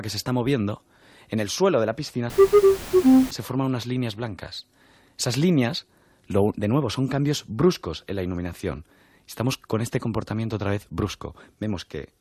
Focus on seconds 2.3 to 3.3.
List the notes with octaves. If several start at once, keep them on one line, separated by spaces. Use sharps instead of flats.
G4
G#4
G4
F#4
C4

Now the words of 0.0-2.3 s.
que se está moviendo. En el suelo de la piscina